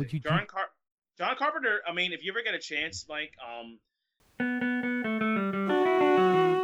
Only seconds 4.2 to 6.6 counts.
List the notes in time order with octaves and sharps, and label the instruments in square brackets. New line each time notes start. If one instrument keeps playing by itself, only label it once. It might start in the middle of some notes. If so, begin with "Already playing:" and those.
[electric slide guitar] B3
B3
B3
A3
A3
G3
G3
[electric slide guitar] D4 [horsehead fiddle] F#4
[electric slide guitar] E4
D4
F#3
E3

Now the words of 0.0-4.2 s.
Would you John do- Car- John Carpenter. I mean, if you ever get a chance, Mike, um,